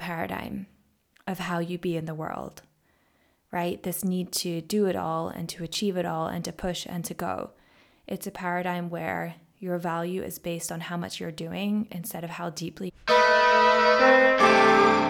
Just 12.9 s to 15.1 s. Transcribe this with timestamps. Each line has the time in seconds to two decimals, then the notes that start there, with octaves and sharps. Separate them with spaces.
13.09 A3 B4 D#5
13.99 C4
14.40 G2 C3 A3 G4 D6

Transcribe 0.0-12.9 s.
paradigm of how you be in the world. Right? This need to do it all and to achieve it all and to push and to go. It's a paradigm where your value is based on how much you're doing instead of how deeply